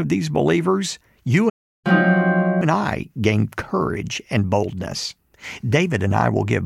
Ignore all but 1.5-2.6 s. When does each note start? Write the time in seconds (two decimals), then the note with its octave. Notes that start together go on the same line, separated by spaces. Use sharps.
1.86 F3 F#3 C4 D#4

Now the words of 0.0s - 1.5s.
of these believers, you